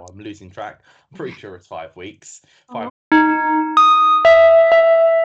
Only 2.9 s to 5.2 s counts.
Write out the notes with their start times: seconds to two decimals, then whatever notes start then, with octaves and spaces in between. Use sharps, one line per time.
3.12 D#4
3.77 D#6
4.25 E5
4.72 E5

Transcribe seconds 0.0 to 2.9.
I'm losing track. I'm pretty sure it's five weeks, 5 Uh-huh.